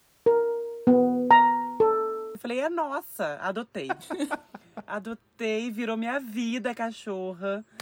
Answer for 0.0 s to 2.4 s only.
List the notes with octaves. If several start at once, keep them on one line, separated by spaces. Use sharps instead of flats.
A#4
B3
A#5
A4